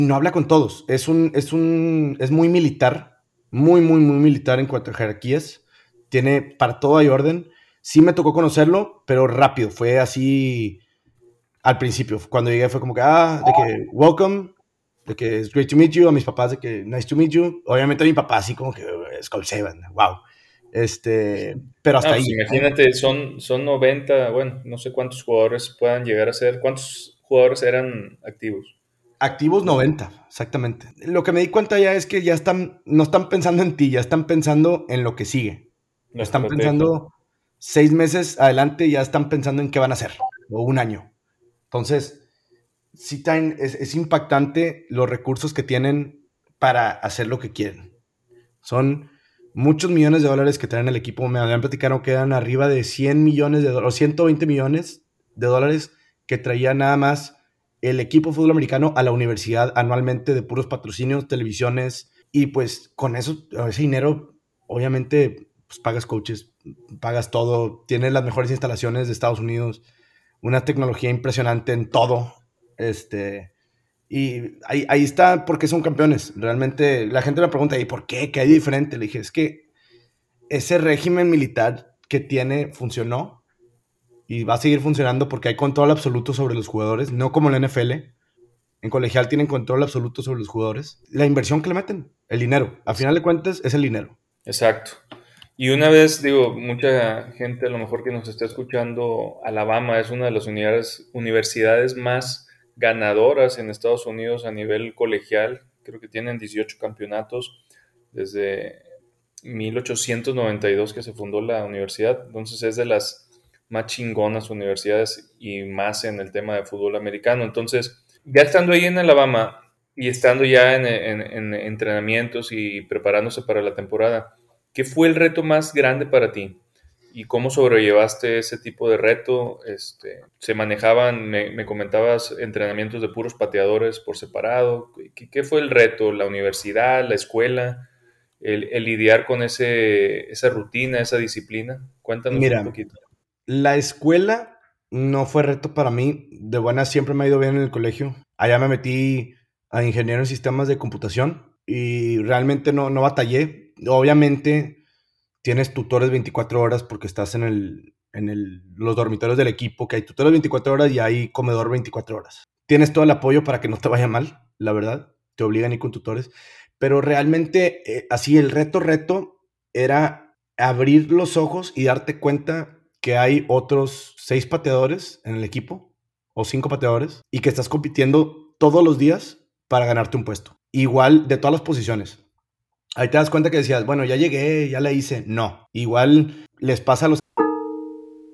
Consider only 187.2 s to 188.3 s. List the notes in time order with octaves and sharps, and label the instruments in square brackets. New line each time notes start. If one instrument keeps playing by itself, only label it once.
[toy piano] D#4 A4 A#4 A#5